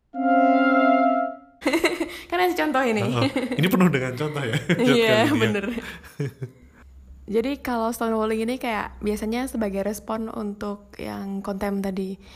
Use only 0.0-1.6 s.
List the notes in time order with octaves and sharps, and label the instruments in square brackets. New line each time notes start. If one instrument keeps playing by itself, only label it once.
[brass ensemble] C4 C#4 E5 F5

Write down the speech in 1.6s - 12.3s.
kan ada contoh ini Oh, ini penuh dengan contoh ya. iya ya. bener jadi kalau stonewalling ini kayak biasanya sebagai respon untuk yang konten tadi